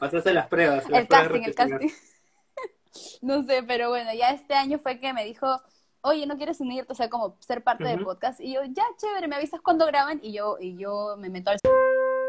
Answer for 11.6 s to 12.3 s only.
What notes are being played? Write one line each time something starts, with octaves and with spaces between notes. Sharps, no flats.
C5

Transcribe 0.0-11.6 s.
Pasaste las pruebas. el casting, el casting. no sé, pero bueno, ya este año fue que me dijo, oye, ¿no quieres unirte? O sea, como ser parte del podcast. Y yo, ya, chévere, me avisas cuando graban y yo, y yo me meto al